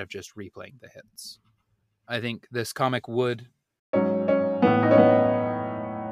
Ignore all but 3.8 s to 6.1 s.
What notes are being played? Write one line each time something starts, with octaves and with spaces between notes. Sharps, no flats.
G#2 F#3 C#4
C#4
A2 E3 B3
D#4
C#4
B3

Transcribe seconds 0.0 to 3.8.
of just replaying the hits. I think this comic would